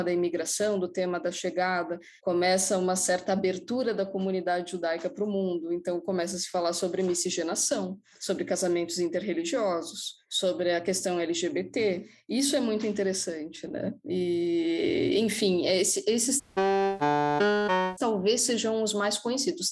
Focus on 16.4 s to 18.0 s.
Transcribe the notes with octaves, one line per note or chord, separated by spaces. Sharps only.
G3
D3
G#3
F#3